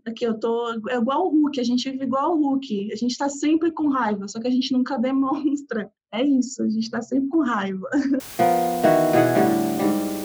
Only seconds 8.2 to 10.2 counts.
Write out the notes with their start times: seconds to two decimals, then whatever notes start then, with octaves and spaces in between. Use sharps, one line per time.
8.39 F3 B3 A#4
8.83 D#3 E3 E4 F#4
9.13 B2 E3 G#4 F#5
9.35 A2 D3 G3
9.79 G#2 G3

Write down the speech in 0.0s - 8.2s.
Aqui eu tô é igual o Hulk, a gente vive igual o Hulk, a gente está sempre com raiva, só que a gente nunca demonstra. É isso, a gente está sempre com raiva.